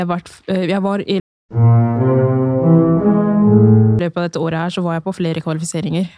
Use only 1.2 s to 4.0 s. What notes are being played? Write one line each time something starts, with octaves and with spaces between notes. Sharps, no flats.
A#2
C3
E3
G#3
A2